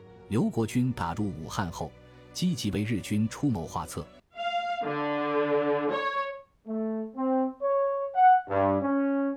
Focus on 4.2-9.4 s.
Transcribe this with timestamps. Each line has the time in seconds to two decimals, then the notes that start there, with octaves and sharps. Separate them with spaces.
4.37 F5
4.85 D3
5.92 C#5
6.67 A3
7.16 C4
7.62 C#5
8.14 F#5
8.48 G2
8.81 C#4